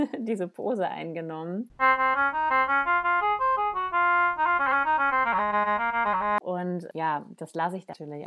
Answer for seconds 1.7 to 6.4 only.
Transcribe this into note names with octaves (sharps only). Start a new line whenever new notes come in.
C4
C4
C#4
D#4
C4
C#4
F4
F4
G#4
C5
G#4
F#4
F4
D#4
F4
C#4
C4
C#4
D#4
C#4
C4
A#3
F#3
G#3
G#3
G#3
A#3
A#3
G#3
F#3
G#3